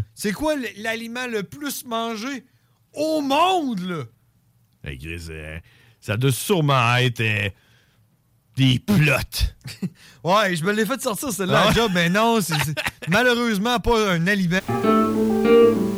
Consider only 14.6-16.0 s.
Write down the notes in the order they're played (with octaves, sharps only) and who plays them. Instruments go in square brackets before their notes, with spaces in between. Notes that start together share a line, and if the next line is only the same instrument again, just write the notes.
[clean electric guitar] A#2 [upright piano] G4
[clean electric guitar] A3 [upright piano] D4
[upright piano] A2
A3
G4
[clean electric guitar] A#3 [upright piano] D4
[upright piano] A2
G3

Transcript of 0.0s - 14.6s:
C'est quoi l'aliment le plus mangé au monde, là? Hey, Chris, euh, ça doit sûrement être euh, des plots. Ouais, je me l'ai fait sortir, celle-là, Ah à ouais? job, mais non, c'est malheureusement pas un aliment.